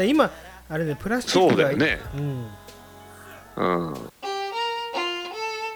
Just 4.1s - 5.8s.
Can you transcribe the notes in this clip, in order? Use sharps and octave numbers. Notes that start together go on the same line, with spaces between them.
G4
A#4
F4
A4